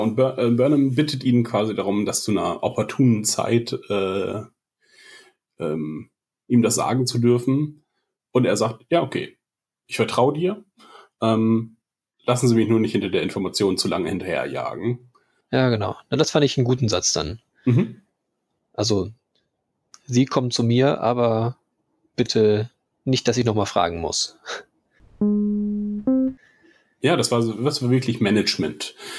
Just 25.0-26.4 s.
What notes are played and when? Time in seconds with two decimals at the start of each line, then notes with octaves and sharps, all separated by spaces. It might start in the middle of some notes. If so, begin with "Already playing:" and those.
25.21 G#3
26.07 C4